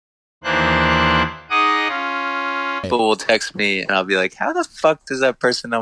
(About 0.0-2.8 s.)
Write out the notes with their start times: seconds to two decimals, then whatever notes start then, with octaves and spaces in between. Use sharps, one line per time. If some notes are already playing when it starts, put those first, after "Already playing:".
0.44 D#2 E3 A#3 D4 C5 F#6
1.50 D#4 G#4 D#5 F#5 D6 D#6
1.88 C#4 F4